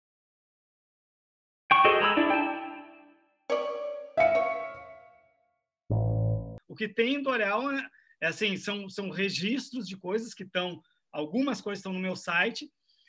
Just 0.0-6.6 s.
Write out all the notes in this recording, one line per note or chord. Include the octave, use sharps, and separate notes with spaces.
G5 C#6
F#4 G#4 A4 C5 D#5
G#3 A#5 B5 E6
D4 E4 D5
G5 A5
C#5 D5
E5 F5 C#7
C#5
A1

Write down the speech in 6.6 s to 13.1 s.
O que tem do Areal é, é assim, são, são registros de coisas que estão... Algumas coisas estão no meu site,